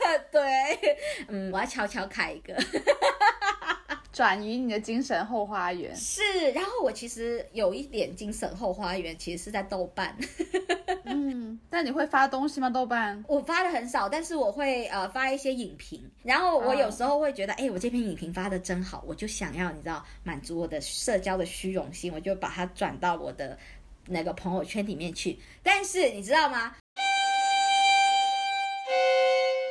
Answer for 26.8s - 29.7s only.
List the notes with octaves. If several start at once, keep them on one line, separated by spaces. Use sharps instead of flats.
G5
C5 F#5